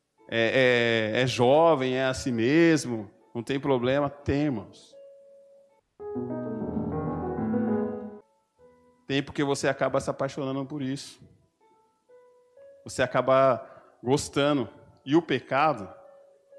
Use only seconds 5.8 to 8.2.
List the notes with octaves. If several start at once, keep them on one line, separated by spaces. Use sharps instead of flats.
G#4
B2
D#4
A3
E1
E1
D#3
E2
F#4
A2
B3
G#3
G#3